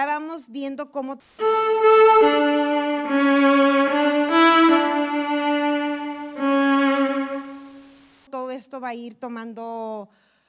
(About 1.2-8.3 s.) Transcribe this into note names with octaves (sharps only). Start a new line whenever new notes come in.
A4
A4
D4
C#4
D4
E4
D4
C#4